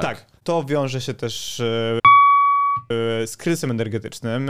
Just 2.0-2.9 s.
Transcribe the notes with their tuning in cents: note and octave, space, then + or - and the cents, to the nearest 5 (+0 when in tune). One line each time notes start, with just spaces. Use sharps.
C#6 +35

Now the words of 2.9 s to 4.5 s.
z kryzysem energetycznym.